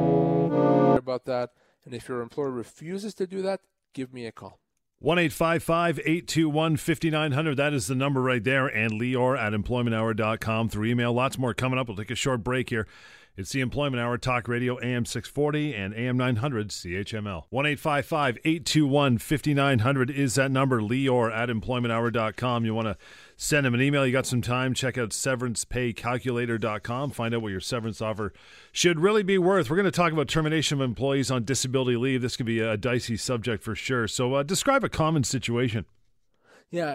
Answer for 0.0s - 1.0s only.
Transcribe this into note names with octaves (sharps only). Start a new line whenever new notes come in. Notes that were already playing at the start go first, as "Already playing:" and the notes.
Already playing: E2 C#3 E3
C#3 F3 A#3 D4